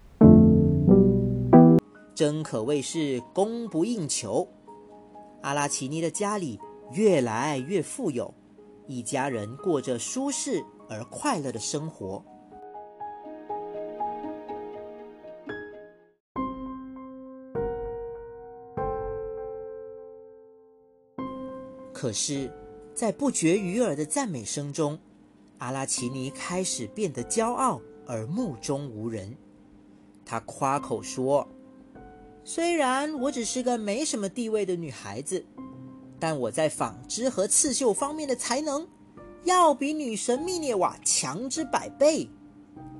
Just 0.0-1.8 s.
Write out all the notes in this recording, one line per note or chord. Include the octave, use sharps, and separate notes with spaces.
G1 F2 D3 A3
B1 B2 G3
E3 B3 E4 G4